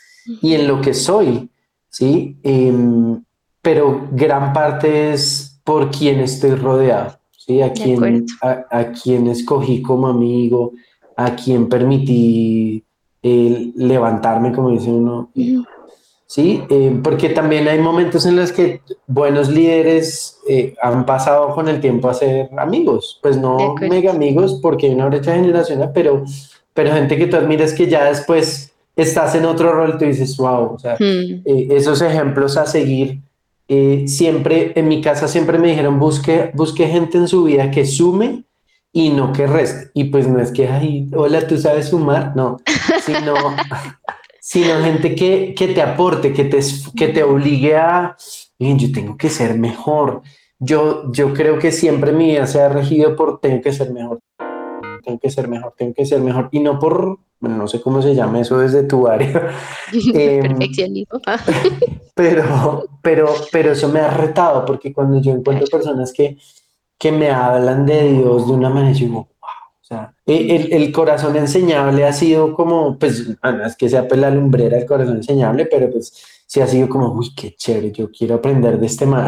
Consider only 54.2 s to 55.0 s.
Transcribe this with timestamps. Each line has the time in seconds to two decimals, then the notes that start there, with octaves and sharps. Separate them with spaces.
54.40 C4 D4 D#4 F4 A#4 B4
54.83 G#2 A#4 D#6 F#6 C7